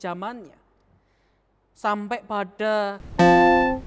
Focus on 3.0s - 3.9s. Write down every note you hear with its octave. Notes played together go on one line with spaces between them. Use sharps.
F3 C4 F4 A5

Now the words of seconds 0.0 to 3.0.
zamannya sampai pada